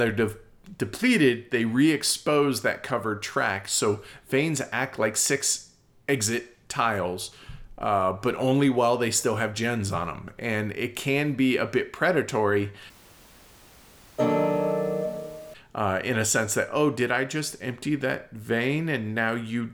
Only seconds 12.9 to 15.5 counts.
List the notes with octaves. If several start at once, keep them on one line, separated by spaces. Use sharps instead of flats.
D#3 F#3 A#3 D4 A4 D#5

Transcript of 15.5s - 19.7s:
Uh, in a sense that oh did i just empty that vein and now you